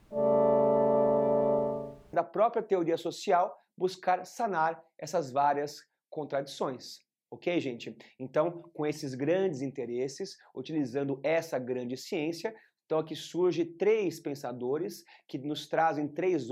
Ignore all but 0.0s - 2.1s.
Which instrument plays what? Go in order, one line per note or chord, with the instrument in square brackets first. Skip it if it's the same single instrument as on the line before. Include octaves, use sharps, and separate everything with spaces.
[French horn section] C#3 G3 A3 D5